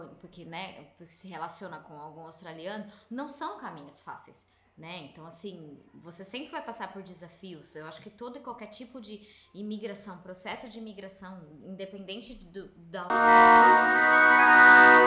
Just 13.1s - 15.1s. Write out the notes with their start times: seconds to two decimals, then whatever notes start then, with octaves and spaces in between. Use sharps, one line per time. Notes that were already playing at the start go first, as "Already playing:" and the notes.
Already playing: A#3 D#4 F#4
13.27 B5
13.61 B3 D#4 F#4 A#5
13.95 B5
14.12 C#6
14.30 B5
14.38 G#5
14.47 A#5
14.56 B5